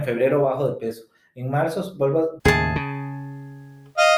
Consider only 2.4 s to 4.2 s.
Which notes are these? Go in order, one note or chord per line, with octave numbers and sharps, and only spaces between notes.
D#2 A2 C#3 G#4 A5
C#3
D#5 F5